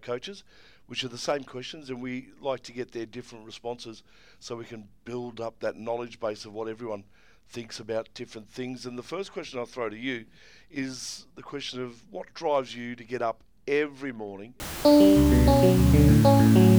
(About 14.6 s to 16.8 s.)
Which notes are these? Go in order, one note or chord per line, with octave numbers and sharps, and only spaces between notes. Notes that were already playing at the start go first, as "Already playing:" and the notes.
D4
G3
C#2
B2
C#4
F#3
D2
D3
A2
C#4
A2
F#3